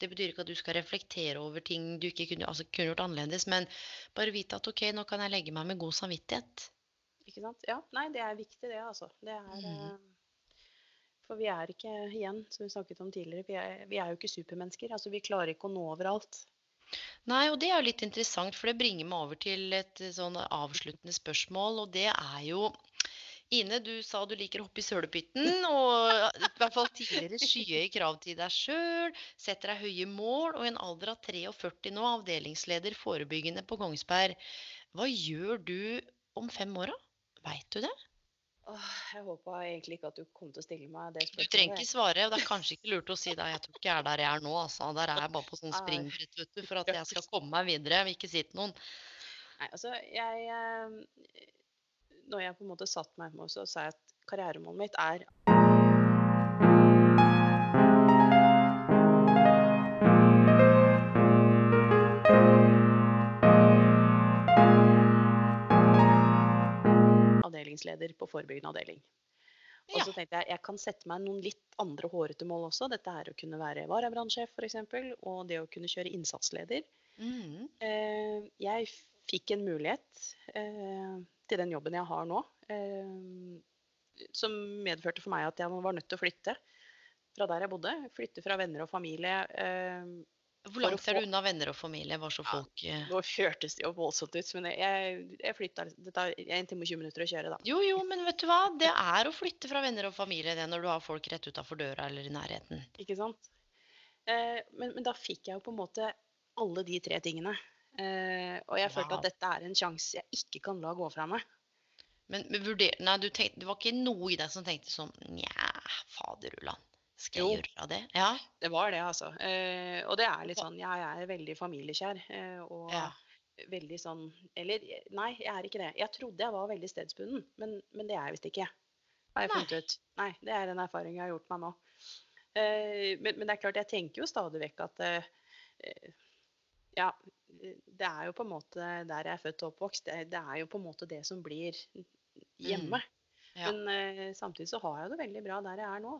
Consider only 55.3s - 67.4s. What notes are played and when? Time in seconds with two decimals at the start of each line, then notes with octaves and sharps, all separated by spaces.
55.47 A#2 F3 G#3 A#5
56.60 A#2 F3 G#3
57.18 G#5
57.74 C3 G#3
58.09 A#5
58.20 G#5
58.32 F5
58.88 C3 D#3 G#3
59.28 G#5
59.36 F5
59.45 D#5
60.01 A#2 F3 G#3
60.48 D#5
60.59 C5
61.15 A#2 G#3
61.72 A#4
61.91 G#4
62.25 D#5
62.29 A#2 G#3 C5
63.43 A#2 F3 G#3 D#5
64.48 F5
64.57 A#2 G#3 G#5
65.70 A#2 F3 G#3 G#5
65.94 G#5
65.99 A#5
66.85 A#2 G#3